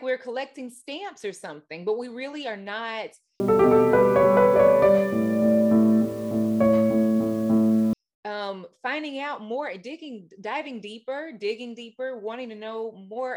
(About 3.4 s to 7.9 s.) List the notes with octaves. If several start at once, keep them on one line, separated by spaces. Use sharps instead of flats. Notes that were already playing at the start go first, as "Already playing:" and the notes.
Already playing: B2 G3
A4
B2 G4
A4
G3 B4
C#5
G3
B4
G3 D5
C#5
G3 D5
A2
A2
A2
A2
A2
A2 C#5
A2
A2
A2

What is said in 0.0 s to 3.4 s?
we're collecting stamps or something, but we really are not